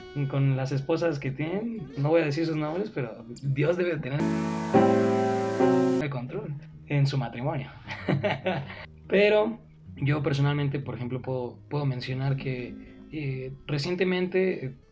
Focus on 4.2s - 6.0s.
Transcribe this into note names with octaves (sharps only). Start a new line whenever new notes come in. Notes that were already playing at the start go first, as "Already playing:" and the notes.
Already playing: F#2 E3 A3
A2 G3 C4 E4
C3 F#3 C4